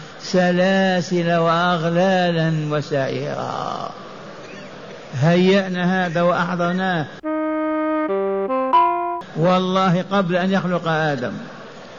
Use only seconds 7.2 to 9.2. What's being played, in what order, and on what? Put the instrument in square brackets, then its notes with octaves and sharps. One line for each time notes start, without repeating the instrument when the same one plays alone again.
[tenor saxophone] D#4
G3
C4
[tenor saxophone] F4 [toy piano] B5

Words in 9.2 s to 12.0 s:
والله قبل أن يخلق آدم.